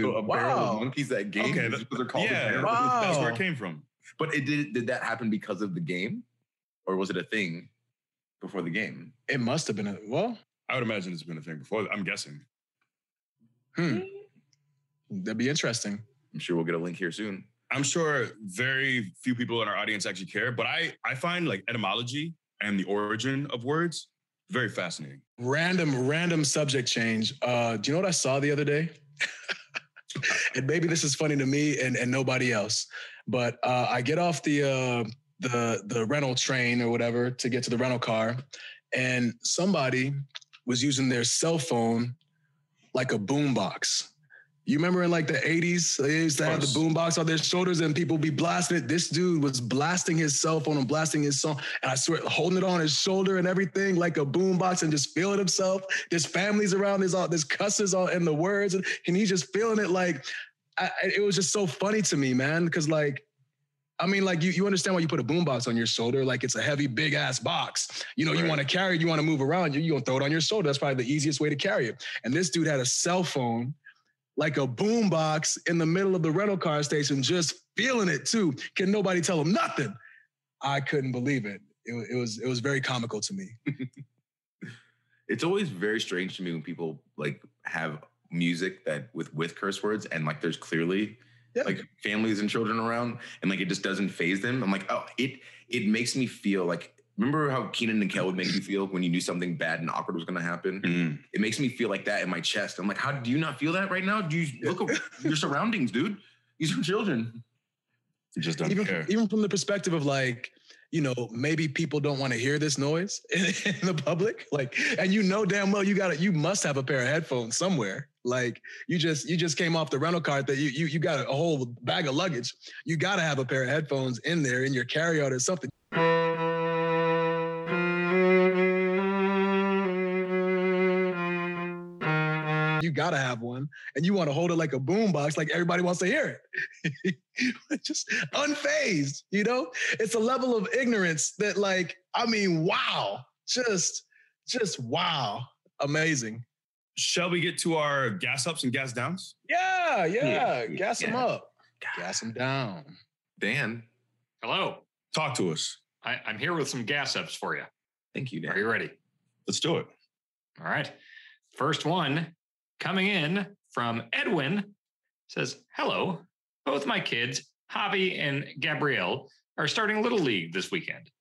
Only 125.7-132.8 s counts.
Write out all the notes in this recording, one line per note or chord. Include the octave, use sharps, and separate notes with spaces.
E3
E3
F3
F#3
F#3
G3
F#3
F#3
F3
D#3
D#3